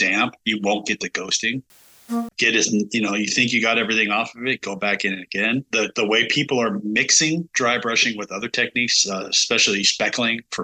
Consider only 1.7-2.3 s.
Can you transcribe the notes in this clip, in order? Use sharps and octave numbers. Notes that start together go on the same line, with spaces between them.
A#3